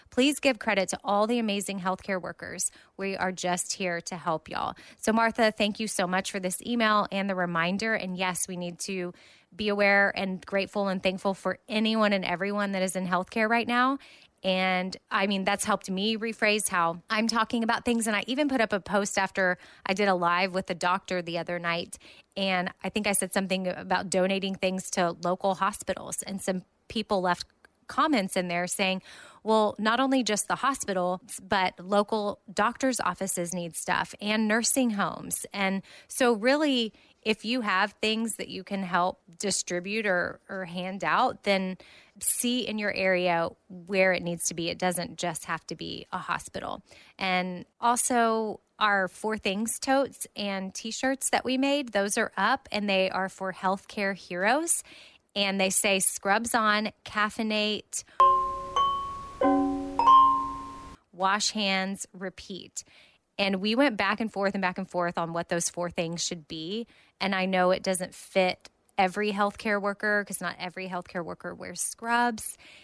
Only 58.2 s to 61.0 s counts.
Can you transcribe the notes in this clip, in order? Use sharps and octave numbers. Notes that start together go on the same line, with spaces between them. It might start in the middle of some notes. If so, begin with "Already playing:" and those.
Already playing: F#4 C#5 C6
C#6
C#4 F#4 C#5
A#5
C6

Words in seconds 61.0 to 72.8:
wash hands, repeat. And we went back and forth and back and forth on what those four things should be. And I know it doesn't fit every healthcare worker because not every healthcare worker wears scrubs